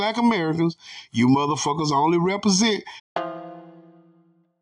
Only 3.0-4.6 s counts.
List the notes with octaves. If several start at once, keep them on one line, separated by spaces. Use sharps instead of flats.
E3 F3 F4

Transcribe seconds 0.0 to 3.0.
Black Americans, you motherfuckers only represent